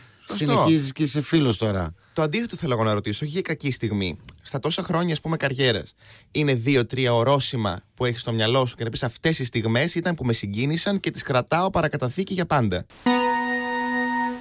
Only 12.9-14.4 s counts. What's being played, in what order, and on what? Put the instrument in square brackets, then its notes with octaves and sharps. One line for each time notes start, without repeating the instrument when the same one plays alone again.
[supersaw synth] B3 [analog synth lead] A#5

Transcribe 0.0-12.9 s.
συνεχίζεις και είσαι φίλος τώρα. Το αντίθετο θέλω εγώ να ρωτήσω, όχι για κακή στιγμή. Στα τόσα χρόνια, ας πούμε, καριέρας, είναι δύο-τρία ορόσημα που έχεις στο μυαλό σου και να πεις αυτές οι στιγμές ήταν που με συγκίνησαν και τις κρατάω παρακαταθήκη για πάντα.